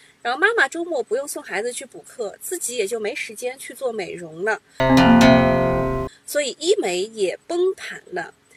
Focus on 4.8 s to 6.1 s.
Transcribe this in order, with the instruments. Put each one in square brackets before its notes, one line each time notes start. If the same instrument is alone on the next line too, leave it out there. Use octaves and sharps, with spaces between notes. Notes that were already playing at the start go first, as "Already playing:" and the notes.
Already playing: [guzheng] C3
[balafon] C4
[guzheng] F2
[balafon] A#3
[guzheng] C3 [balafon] C4